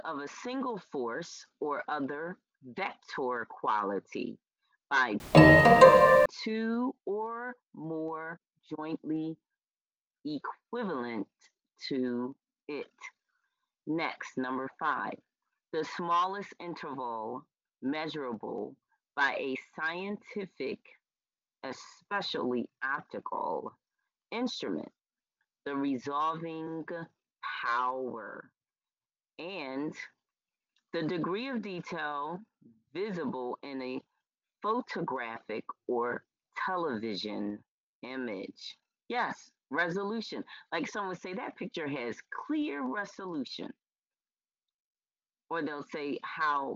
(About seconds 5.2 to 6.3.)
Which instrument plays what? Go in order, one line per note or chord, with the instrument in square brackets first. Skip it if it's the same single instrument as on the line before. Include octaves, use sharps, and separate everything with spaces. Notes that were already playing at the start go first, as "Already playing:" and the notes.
[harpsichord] D#2 A5 [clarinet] D#5
[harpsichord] A#3
[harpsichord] C5 [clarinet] D5
[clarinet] D5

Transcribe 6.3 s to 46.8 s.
two or more jointly equivalent to it. Next, number five, the smallest interval measurable by a scientific, especially optical instrument, the resolving power, and the degree of detail visible in a photographic or television image. Yes, resolution. Like someone would say that picture has clear resolution. Or they'll say how